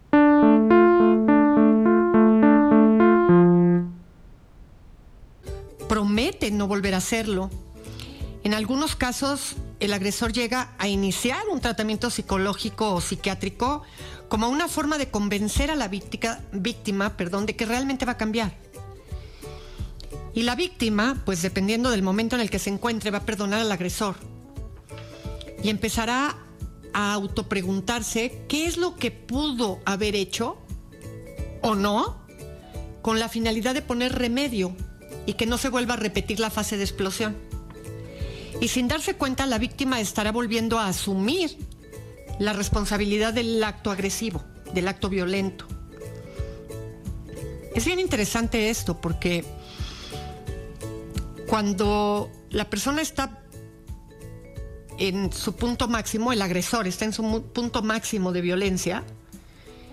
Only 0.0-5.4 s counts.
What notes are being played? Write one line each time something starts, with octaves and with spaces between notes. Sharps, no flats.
D4
A3
F4
A3
D4
A3
F4
A3
D4
A3
F4
F3